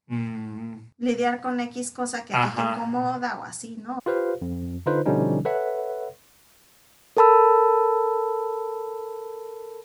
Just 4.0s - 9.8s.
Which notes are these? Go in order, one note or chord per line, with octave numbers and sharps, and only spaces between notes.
F4 G4 B4 C5 F5
F2
D3 D#4 F4 B4 C5
B2 D3 F3 G3 C#4 D#4
A4 B4 C#5 E5 F#5
A4 A#4 A5 B5 E6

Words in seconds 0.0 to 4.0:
mm, lidiar con X cosa que a ti te Ajá. incomoda o así, ¿no?